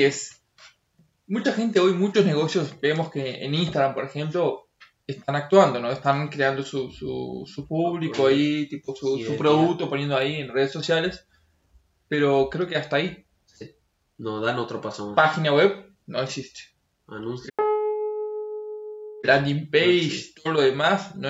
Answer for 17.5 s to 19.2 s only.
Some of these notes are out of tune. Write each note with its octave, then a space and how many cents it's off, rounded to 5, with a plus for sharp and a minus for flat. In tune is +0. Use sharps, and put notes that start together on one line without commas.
G#4 +40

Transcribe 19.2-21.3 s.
Landing No page, existe. todo lo demás, no